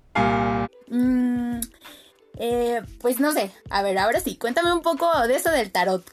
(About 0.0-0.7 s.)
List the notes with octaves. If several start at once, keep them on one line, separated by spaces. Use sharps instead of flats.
C2 A#2 G3 F5 G#5